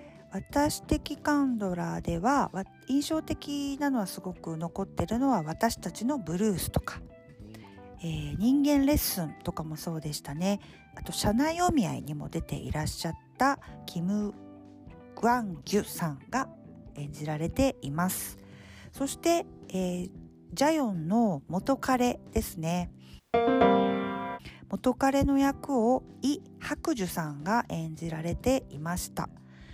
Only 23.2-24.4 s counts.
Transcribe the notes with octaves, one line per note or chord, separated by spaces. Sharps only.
A#3
C4
G3 A#3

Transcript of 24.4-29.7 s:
元彼の役をイ・ハクジュさんが演じられていました。